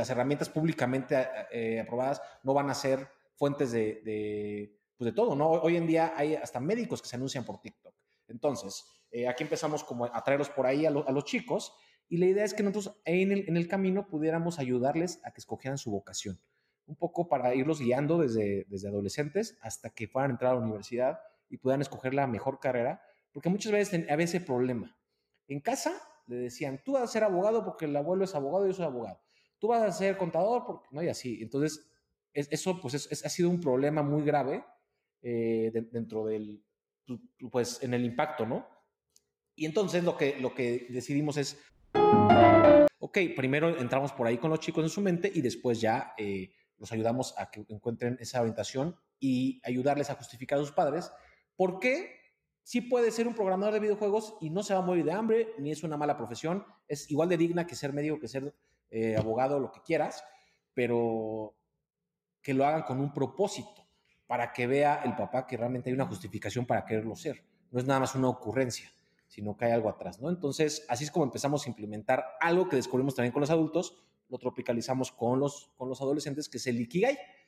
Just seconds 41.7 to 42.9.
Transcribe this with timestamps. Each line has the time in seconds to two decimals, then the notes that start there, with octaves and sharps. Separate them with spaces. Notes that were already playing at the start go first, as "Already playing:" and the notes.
41.95 F3 G#4 G#5
42.12 G#2
42.29 G#2 F4 F5
42.36 D5
42.41 E4 E5
42.47 F3
42.53 E4 E5
42.64 F3 D4 D5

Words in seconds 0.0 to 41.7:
las herramientas públicamente eh, aprobadas no van a ser fuentes de, de, pues de todo, ¿no? Hoy en día hay hasta médicos que se anuncian por TikTok. Entonces, eh, aquí empezamos como a traerlos por ahí a, los chicos y la idea es que nosotros en el, en el, camino pudiéramos ayudarles a que escogieran su vocación, un poco para irlos guiando desde, desde adolescentes hasta que puedan entrar a la universidad y puedan escoger la mejor carrera, porque muchas veces había ese problema. En casa le decían, tú vas a ser abogado porque el abuelo es abogado y yo soy abogado. Tú vas a ser contador porque no, y así. Entonces, eso pues es, ha sido un problema muy grave eh, dentro del, pues en el impacto, ¿no? Y entonces lo que, lo que decidimos es,